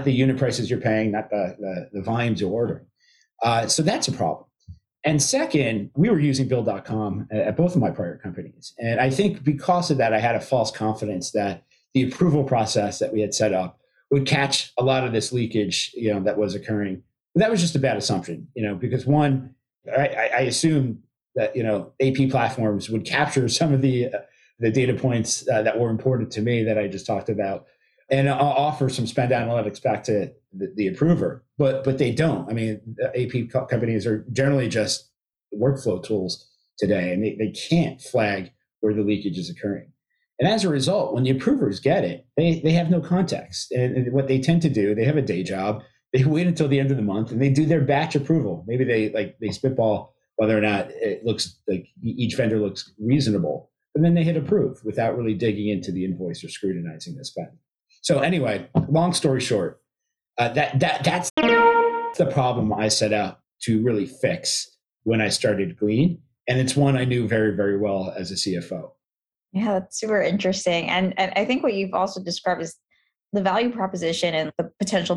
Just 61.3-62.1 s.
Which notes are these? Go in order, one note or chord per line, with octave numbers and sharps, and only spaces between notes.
D#4
A#3
A#4